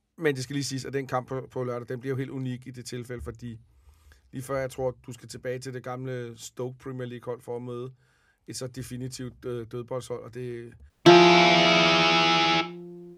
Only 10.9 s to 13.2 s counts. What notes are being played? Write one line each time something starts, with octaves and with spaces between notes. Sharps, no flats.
F3 E4 G#4